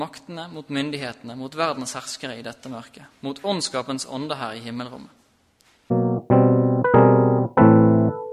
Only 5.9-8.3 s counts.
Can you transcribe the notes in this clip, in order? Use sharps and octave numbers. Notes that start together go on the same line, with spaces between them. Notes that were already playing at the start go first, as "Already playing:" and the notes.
Already playing: B2 F#3 A#3
B2 G3 C4
B4
B2 G3 C4 G#4 A#4
A2 E3 A3 C4 A4 B4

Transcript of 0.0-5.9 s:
maktene, mot myndighetene, mot verdens herskere i dette mørket, mot åndskapens ånde her i himmelrommet.